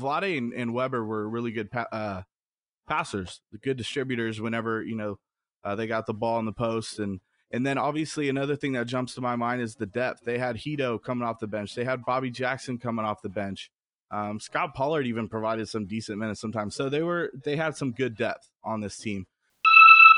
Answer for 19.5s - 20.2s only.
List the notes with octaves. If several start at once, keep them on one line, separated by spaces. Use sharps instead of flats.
E6